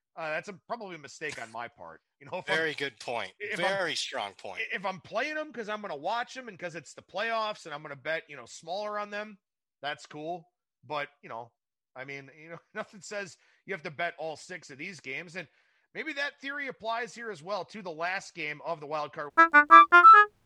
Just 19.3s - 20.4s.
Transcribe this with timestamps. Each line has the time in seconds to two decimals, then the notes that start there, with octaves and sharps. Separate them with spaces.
19.38 E4
19.54 D4
19.71 E4 D6
19.93 F4
20.04 E6
20.14 G#4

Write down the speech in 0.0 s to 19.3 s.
uh, that's a, probably a mistake on my part. You know, very I'm, good point. Very I'm, strong point. If I'm playing them because I'm going to watch them and because it's the playoffs and I'm going to bet, you know, smaller on them, that's cool. But you know, I mean, you know, nothing says you have to bet all six of these games, and maybe that theory applies here as well to the last game of the wild card